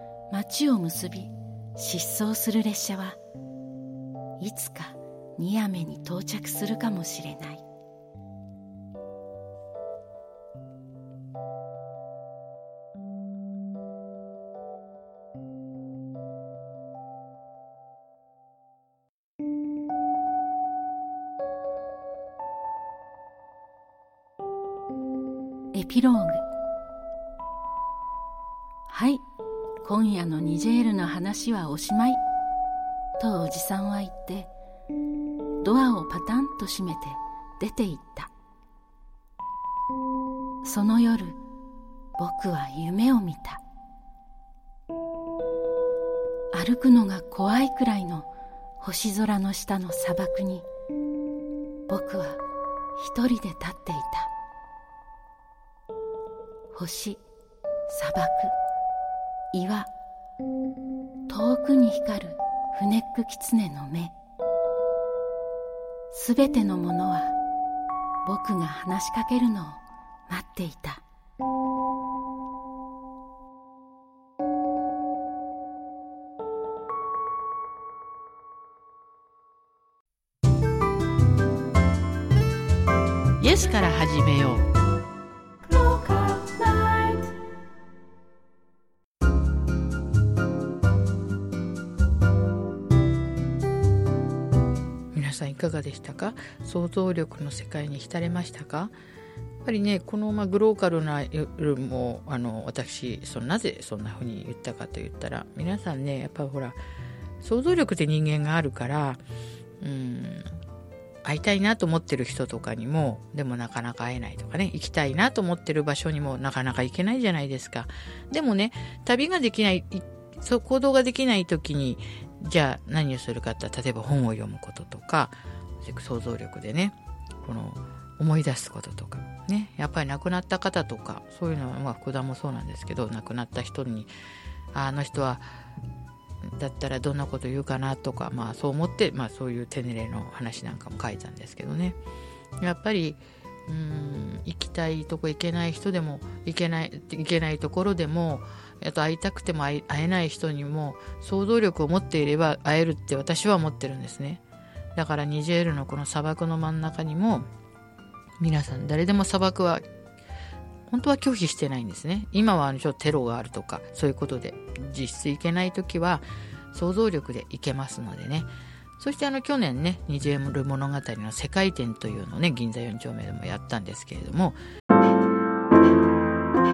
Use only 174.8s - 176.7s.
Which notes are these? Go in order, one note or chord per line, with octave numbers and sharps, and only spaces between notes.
A2 G3 C4 F4 A4
F2 E3 A3 C4 E4
F3 C4